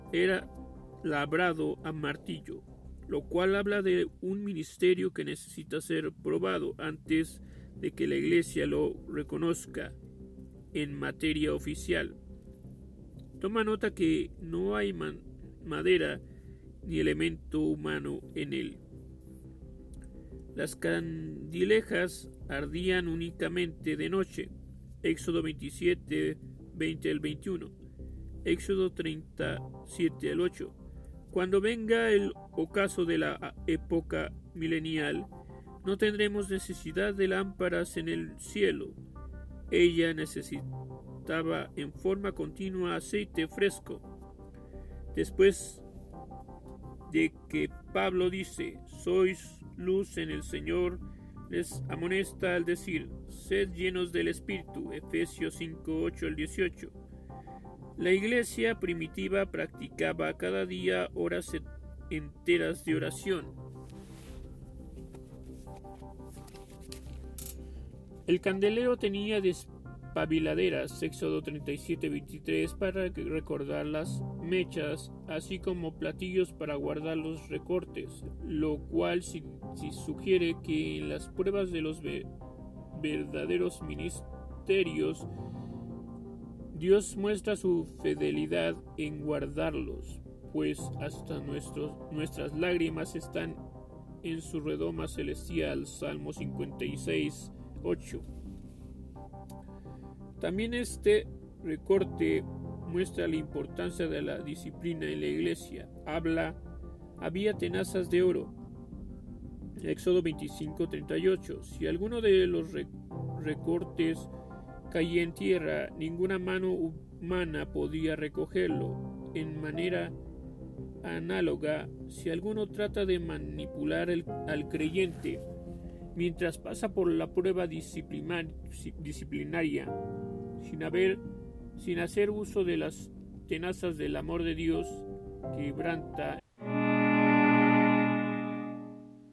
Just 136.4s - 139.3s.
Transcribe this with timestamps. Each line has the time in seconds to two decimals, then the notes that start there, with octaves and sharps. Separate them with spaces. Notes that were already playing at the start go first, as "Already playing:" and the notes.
136.62 B2 G#3 D4